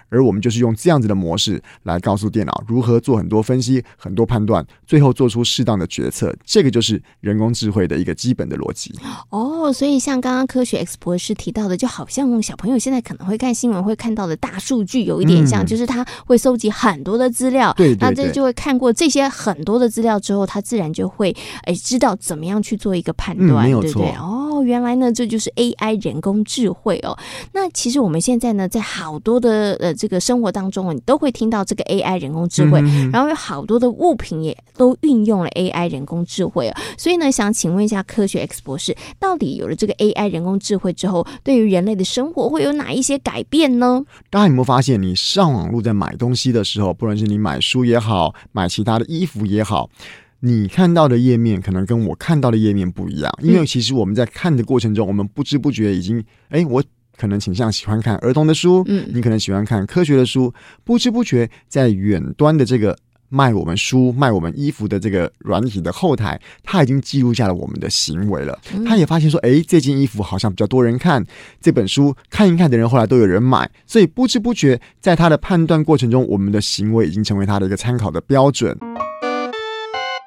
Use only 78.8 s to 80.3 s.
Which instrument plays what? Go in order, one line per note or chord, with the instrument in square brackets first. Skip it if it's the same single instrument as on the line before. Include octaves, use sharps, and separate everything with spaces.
[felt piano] A#3
D#5 C#6
[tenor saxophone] B3 [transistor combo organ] D4
[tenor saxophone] A4 [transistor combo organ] A5
[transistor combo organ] C5 F#5 [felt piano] G5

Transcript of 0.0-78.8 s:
而我们就是用这样子的模式来告诉电脑如何做很多分析、很多判断，最后做出适当的决策。这个就是人工智慧的一个基本的逻辑。哦，所以像刚刚科学 X 博士提到的，就好像小朋友现在可能会看新闻会看到的大数据有一点像，嗯、就是他会收集很多的资料，对，对，对，那这就会看过这些很多的资料之后，他自然就会。哎，知道怎么样去做一个判断，嗯、没有错对不对？哦，原来呢，这就是 AI 人工智慧哦。那其实我们现在呢，在好多的呃这个生活当中，你都会听到这个 AI 人工智慧，嗯、然后有好多的物品也都运用了 AI 人工智慧哦。所以呢，想请问一下科学 X 博士，到底有了这个 AI 人工智慧之后，对于人类的生活会有哪一些改变呢？大家有没有发现，你上网路在买东西的时候，不论是你买书也好，买其他的衣服也好，你看到的页面可能跟我看到的页面不一样，因为其实我们在看的过程中，我们不知不觉已经，哎，我可能倾向喜欢看儿童的书，嗯，你可能喜欢看科学的书，不知不觉在远端的这个。卖我们书、卖我们衣服的这个软体的后台，他已经记录下了我们的行为了。他也发现说，诶，这件衣服好像比较多人看，这本书看一看的人后来都有人买，所以不知不觉在他的判断过程中，我们的行为已经成为他的一个参考的标准。